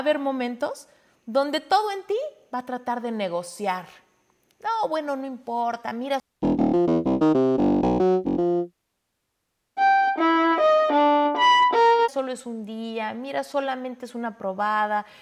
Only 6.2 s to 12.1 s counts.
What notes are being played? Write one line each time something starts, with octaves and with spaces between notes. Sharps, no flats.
E1
D#1
F3
E2
C2
D#3
C3
G1
B1
F#3
F#1
F3
G5
E4
D#5
D4
B5
A#4